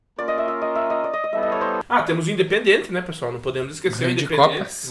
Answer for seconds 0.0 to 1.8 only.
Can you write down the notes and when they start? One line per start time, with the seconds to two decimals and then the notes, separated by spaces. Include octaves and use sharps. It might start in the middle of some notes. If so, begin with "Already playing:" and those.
0.18 A#3 C#4 F4 A#4 D5
0.28 D#5
0.38 E5
0.48 E5
0.62 D#5
0.75 E5
0.90 D#5
1.04 D5
1.13 D#5
1.24 D#5
1.33 G3 B3 E4 A4 E5
1.43 D#5
1.52 C#5
1.61 C5